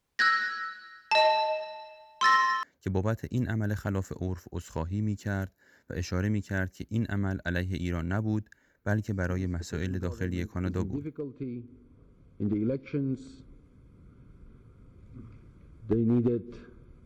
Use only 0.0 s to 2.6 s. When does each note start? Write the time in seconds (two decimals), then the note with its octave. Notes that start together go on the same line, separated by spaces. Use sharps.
0.19 E6 F#6 G#6 A#6
1.11 D#5 A5
2.21 C6 E6 A6 A#6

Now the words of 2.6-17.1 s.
که بابت این عمل خلاف عرف عذرخواهی می کرد و اشاره می کرد که این عمل علیه ایران نبود بلکه برای مسائل داخلی کانادا بود.